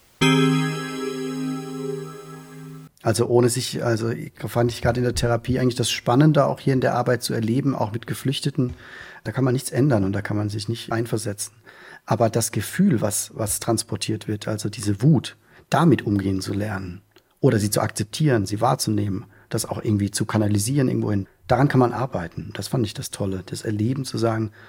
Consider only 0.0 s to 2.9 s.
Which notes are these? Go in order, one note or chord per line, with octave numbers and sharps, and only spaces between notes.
D#3 C4 G4 G#4 E6 G#6